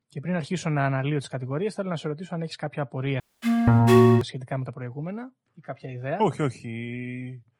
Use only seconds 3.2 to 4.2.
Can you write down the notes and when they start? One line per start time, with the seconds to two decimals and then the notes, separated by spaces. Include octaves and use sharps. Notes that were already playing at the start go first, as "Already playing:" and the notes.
3.43 A#3
3.67 A#2
3.87 F#4